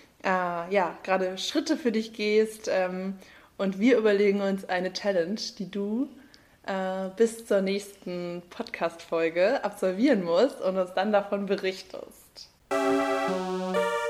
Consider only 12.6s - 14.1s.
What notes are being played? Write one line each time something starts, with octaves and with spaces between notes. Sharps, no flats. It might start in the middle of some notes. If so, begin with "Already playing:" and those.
C#4 G4 E5
F#3
A#4 D5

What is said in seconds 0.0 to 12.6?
äh, ja gerade Schritte für dich gehst ähm, und wir überlegen uns eine Challenge, die du äh, bis zur nächsten Podcast-Folge absolvieren musst und uns dann davon berichtest.